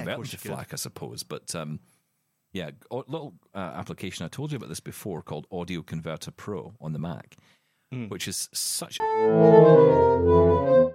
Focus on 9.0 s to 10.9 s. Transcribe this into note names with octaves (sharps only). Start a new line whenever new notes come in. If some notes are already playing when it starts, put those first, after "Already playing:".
Already playing: A4
A2
E3
A#4
D#3 A4
C5
C3
B4
F2 A#4
F2
E3 B4
C#3 B4
E2 C5